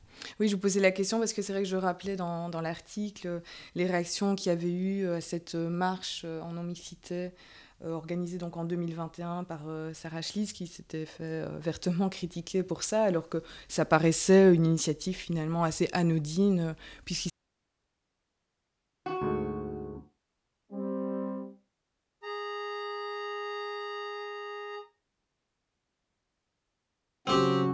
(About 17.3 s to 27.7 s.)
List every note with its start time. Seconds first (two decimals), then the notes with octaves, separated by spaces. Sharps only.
19.06 F#4
19.22 D2 G#2
20.72 G3 C4
22.23 G#4 A#5
27.27 C#3 F#3 C4 F#4 G4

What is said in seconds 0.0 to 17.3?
Oui, je vous posais la question parce que c'est vrai que je rappelais dans, dans l'article les réactions qu'il y avait eu à cette marche en non-mixité euh, organisée donc en 2021 par euh, Sarah Schlitz qui s'était fait euh, vertement critiquer pour ça alors que ça paraissait une initiative finalement assez anodine puisqu'il